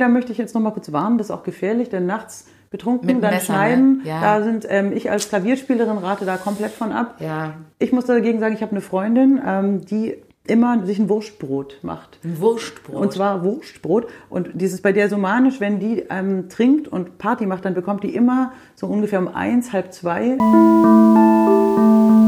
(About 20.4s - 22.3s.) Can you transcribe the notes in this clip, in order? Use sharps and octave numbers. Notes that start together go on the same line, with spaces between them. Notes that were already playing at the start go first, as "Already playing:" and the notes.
Already playing: A3 B5
E4
A3
E4 A5
G4
A3
A3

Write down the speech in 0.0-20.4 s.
da möchte ich jetzt noch mal kurz warnen, das ist auch gefährlich, denn nachts betrunken, dann Messer, schneiden, ne? Ja. da sind, ähm, ich als Klavierspielerin rate da komplett von ab. Ja, Ich muss dagegen sagen, ich habe eine Freundin, ähm, die immer sich ein Wurstbrot macht. ein Wurstbrot. Und zwar Wurstbrot. Und dieses bei der so manisch, wenn die ähm, trinkt und Party macht, dann bekommt die immer so ungefähr um eins, halb zwei.